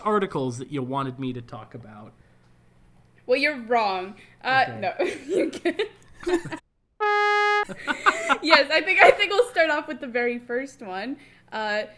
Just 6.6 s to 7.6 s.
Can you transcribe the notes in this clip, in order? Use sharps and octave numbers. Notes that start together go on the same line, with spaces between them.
G#4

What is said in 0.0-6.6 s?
articles that you wanted me to talk about. Well, you're wrong. Uh, Okay. No, you're good.